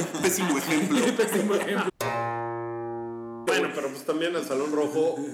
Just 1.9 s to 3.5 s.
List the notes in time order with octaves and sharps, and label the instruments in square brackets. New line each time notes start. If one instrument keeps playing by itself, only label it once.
[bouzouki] A#2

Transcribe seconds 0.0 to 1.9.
Pésimo ejemplo. Pésimo ejemplo.